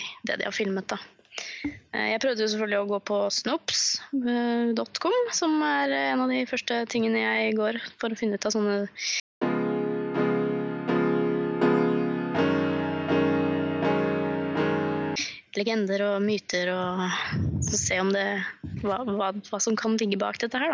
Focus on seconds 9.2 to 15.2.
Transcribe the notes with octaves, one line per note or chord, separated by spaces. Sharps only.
C#3 F3 G#3 B3
C#3 F3 G#3 B3
C#3 F3 G#3 B3
C#3 F3 G#3 B3
F#2 D#3 G#3 C#4
F#2 D#3 G#3 C#4
F#2 D#3 G#3 C#4
F#2 D#3 G#3 C#4